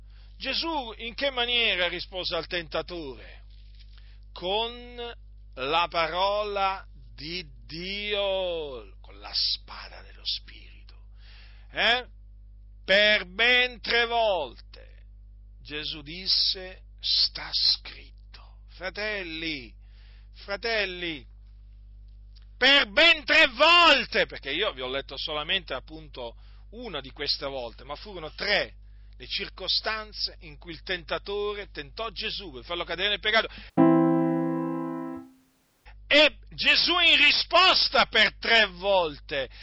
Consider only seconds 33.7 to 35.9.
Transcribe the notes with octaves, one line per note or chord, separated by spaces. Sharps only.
E3 C4 E4